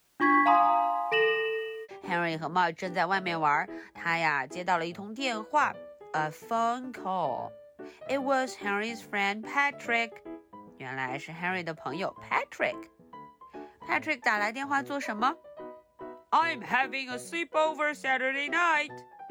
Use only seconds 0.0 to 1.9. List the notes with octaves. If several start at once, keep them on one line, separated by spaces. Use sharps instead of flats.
D4 F4 C#6 G#6 B6
F5 G#5 A#5 C6 D#6
A4 A#6 E7 F#7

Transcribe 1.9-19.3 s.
，Henry 和 Mudge 正在外面玩，他呀接到了一通电话，a phone call。It was Henry's friend Patrick。原来是 Henry 的朋友 Patrick。Patrick 打来电话做什么？I'm having a sleepover Saturday night。